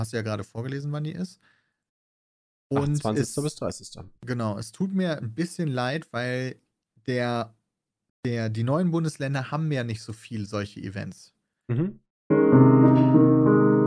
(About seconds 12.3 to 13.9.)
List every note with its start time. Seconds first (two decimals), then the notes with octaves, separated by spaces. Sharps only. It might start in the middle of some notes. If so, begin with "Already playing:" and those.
Already playing: D#3 G#3 C#4
12.52 C3
12.83 D#4
13.14 D#3
13.46 G#3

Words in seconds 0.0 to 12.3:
hast du ja gerade vorgelesen, wann die ist. Und 20. Es, bis 30. Genau, es tut mir ein bisschen leid, weil der, der, die neuen Bundesländer haben ja nicht so viel solche Events. Mhm.